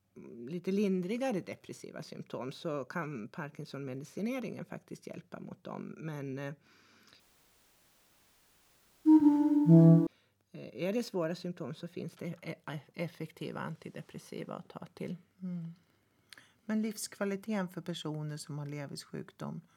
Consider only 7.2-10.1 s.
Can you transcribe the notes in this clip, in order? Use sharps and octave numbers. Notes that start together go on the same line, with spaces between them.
D#4
D4
E3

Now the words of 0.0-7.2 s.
lite lindrigare depressiva symptom så kan Parkinson-medicineringen faktiskt hjälpa mot dem. Men eh,